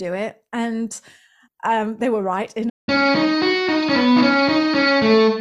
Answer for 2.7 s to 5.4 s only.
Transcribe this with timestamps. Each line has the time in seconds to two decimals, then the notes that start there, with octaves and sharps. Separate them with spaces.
2.89 C#4
3.15 D#4
3.42 F#4
3.69 D#4
3.89 C#4
3.95 B3
4.16 D#4
4.22 C#4
4.49 D#4
4.75 C#4
5.02 A3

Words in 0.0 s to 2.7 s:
do it and um, they were right in